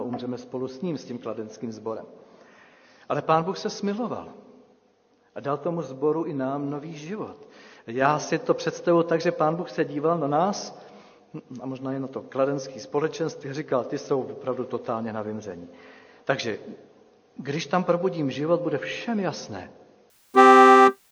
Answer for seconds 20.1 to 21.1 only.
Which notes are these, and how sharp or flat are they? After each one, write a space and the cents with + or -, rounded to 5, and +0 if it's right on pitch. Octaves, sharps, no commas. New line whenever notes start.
C4 -20 G4 +0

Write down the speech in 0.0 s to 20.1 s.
umřeme spolu s ním, s tím kladenským sborem. Ale pán Bůh se smiloval a dal tomu sboru i nám nový život. Já si to představuji tak, že pán Bůh se díval na nás a možná i na to kladenský společenství říkal, ty jsou opravdu totálně na vymření. Takže když tam probudím život, bude všem jasné,